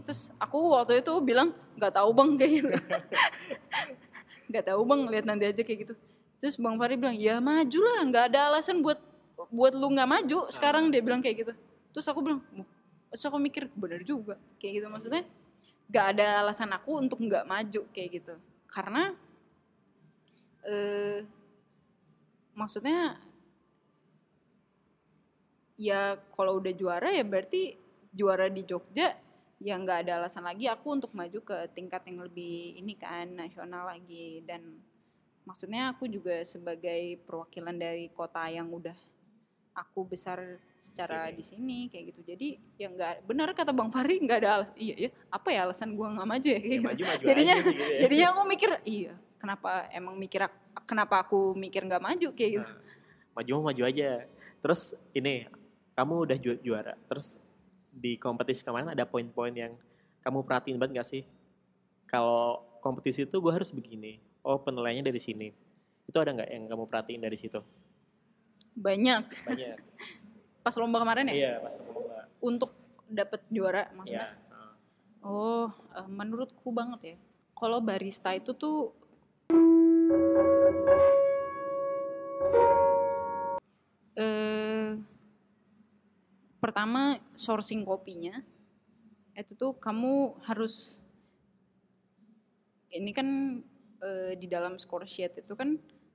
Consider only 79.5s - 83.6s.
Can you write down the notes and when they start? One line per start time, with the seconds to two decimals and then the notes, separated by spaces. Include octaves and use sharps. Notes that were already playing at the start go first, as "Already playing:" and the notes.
Already playing: E4
80.10 C#5
80.35 C#5
80.62 C#5
80.87 C#5
82.41 C#5
82.53 A#4
82.67 C#5